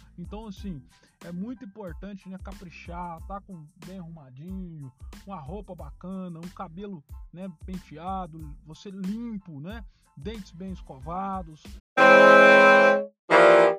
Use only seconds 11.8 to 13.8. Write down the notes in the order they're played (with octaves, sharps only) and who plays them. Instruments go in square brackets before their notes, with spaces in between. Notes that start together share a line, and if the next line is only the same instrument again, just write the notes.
[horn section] E3 C4 [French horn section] G#3 C#5
[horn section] E3 F3 A#3 [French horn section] G4 A#4 D5